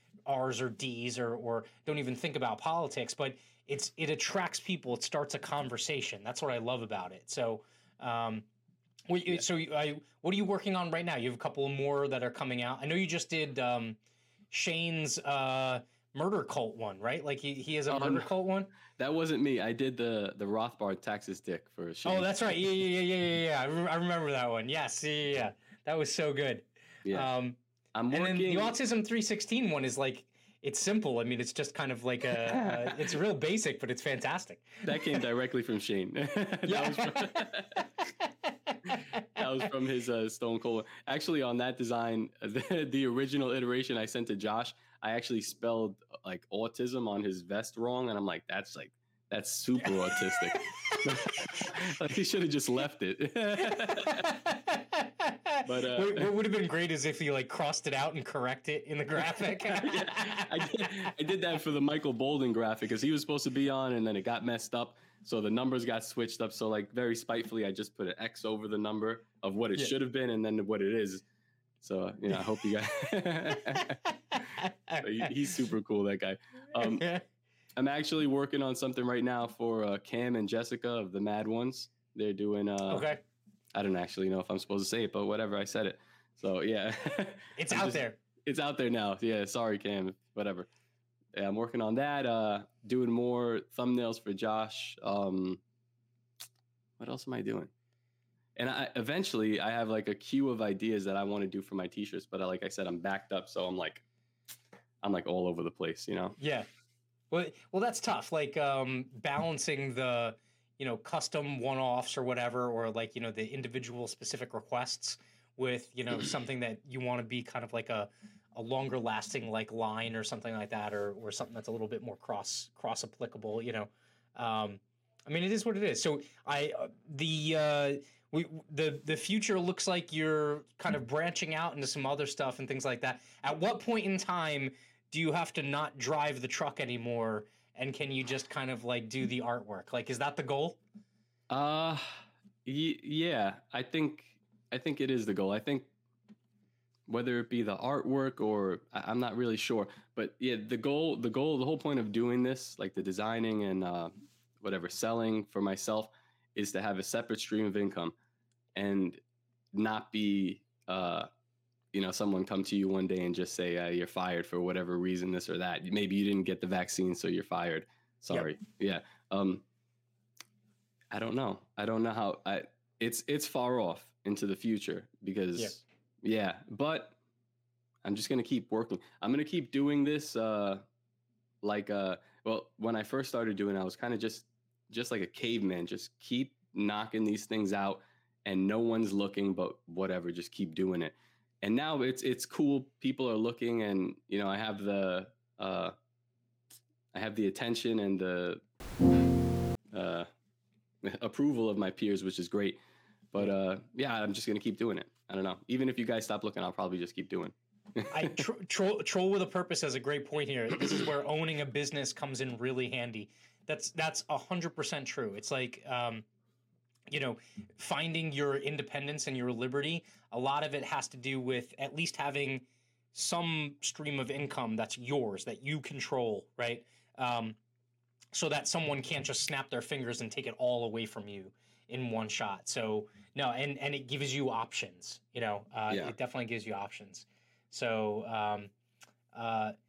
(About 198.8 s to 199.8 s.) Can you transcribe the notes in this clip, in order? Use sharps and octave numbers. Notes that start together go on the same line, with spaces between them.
F2 C3 F3 A#3 F4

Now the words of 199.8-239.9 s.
uh, approval of my peers, which is great. But uh, yeah, I'm just gonna keep doing it. I don't know. Even if you guys stop looking, I'll probably just keep doing. I tr- troll troll with a purpose has a great point here. This is where owning a business comes in really handy. That's that's hundred percent true. It's like um, you know, finding your independence and your liberty. A lot of it has to do with at least having some stream of income that's yours that you control, right? Um, so that someone can't just snap their fingers and take it all away from you in one shot. So no, and and it gives you options. You know, uh, Yeah. it definitely gives you options. So um, uh,